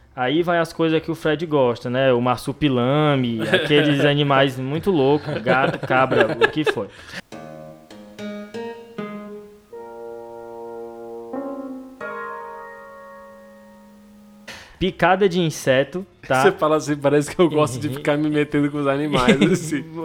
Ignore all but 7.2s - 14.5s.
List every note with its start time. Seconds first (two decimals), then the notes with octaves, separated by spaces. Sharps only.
7.32 D#2
7.90 G#2
8.19 G#3
8.54 A#3
8.98 G#3
9.72 A#2 A#4
11.33 C4 C#4
12.00 G#3 A#4 C#5 D#5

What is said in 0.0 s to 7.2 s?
Aí vai as coisas que o Fred gosta, né? O marsupilame, aqueles animais muito loucos, gato, cabra, o que for.